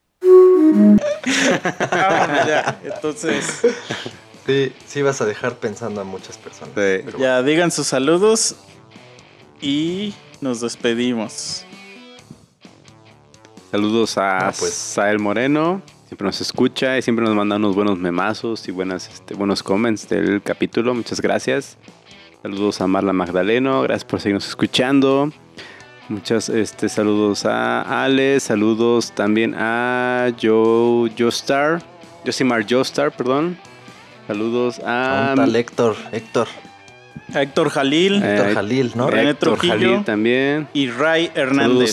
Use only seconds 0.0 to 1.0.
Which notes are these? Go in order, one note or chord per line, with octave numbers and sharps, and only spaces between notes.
F#4
D#4
G#3